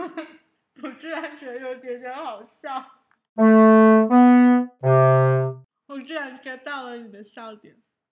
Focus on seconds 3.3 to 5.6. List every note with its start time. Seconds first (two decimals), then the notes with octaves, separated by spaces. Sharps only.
3.39 A3
4.10 B3
4.84 C3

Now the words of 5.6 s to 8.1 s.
我居然 get 到了你的笑点。